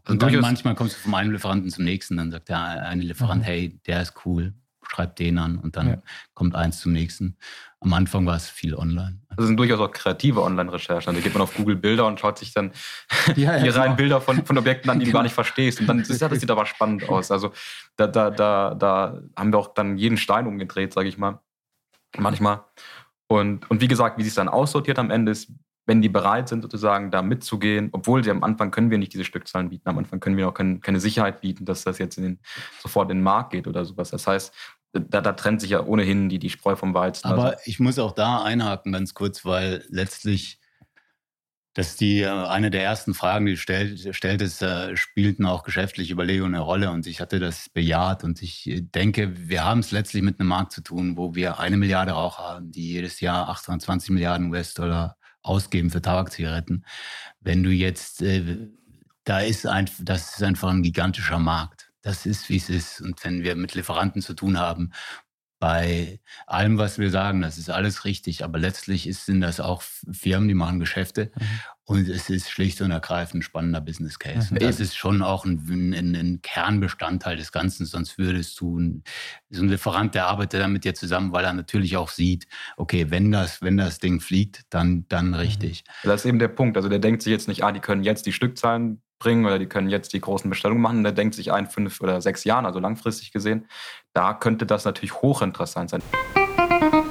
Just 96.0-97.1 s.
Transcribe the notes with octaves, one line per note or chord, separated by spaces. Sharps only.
C5
G4
F4
F4
D#4
D#4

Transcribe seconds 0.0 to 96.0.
Und, und dann manchmal kommst du vom einen Lieferanten zum nächsten, dann sagt der eine Lieferant, mhm. hey, der ist cool, schreibt den an und dann ja. kommt eins zum nächsten. Am Anfang war es viel online. Das sind durchaus auch kreative Online-Recherchen. Da geht man auf Google Bilder und schaut sich dann ja, ja, die reinen Bilder von, von Objekten an, die du gar nicht verstehst. Und dann das, das sieht aber spannend aus. Also da, da, da, da haben wir auch dann jeden Stein umgedreht, sage ich mal. Manchmal. Und, und wie gesagt, wie sich dann aussortiert am Ende ist, wenn die bereit sind, sozusagen da mitzugehen, obwohl sie am Anfang können wir nicht diese Stückzahlen bieten, am Anfang können wir auch keine, keine Sicherheit bieten, dass das jetzt in den, sofort in den Markt geht oder sowas. Das heißt, da, da trennt sich ja ohnehin die, die Spreu vom Weizen. Aber also. ich muss auch da einhaken ganz kurz, weil letztlich das ist die äh, eine der ersten Fragen, die stellt, stellt ist, äh, spielten auch geschäftliche Überlegungen eine Rolle und ich hatte das bejaht und ich denke, wir haben es letztlich mit einem Markt zu tun, wo wir eine Milliarde Raucher haben, die jedes Jahr 820 Milliarden US-Dollar ausgeben für Tabakzigaretten. Wenn du jetzt, äh, da ist ein, das ist einfach ein gigantischer Markt das ist, wie es ist. Und wenn wir mit Lieferanten zu tun haben, bei allem, was wir sagen, das ist alles richtig, aber letztlich ist, sind das auch Firmen, die machen Geschäfte mhm. und es ist schlicht und ergreifend ein spannender Business Case. Mhm. Und das ist schon auch ein, ein, ein, Kernbestandteil des Ganzen, sonst würdest du, so ein Lieferant, der arbeitet dann mit dir zusammen, weil er natürlich auch sieht, okay, wenn das, wenn das Ding fliegt, dann, dann mhm. richtig. Das ist eben der Punkt. Also der denkt sich jetzt nicht, ah, die können jetzt die Stückzahlen bringen oder die können jetzt die großen Bestellungen machen. Der denkt sich ein, fünf oder sechs Jahren, also langfristig gesehen, da könnte das natürlich hochinteressant sein.